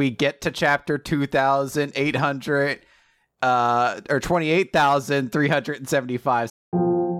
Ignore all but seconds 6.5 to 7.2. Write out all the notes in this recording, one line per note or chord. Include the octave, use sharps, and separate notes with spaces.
F3 G5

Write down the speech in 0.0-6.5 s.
we get to chapter 2800 uh or 28,375.